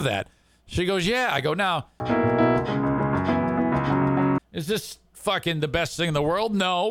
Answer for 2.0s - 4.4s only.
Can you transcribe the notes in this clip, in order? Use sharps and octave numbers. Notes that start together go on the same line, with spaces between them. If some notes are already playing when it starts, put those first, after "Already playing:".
Already playing: B1
B2 A#3 E4
B1
B2 A#3 E4
C#2
C#3 G#3
C#2
C#3 G#3
F#2
E3 B3 E4
F#2
E3 B3 E4
C#2
C#3 F#3
C#2
C#3 F#3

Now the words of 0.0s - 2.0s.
that?" She goes, "Yeah." I go, "Now,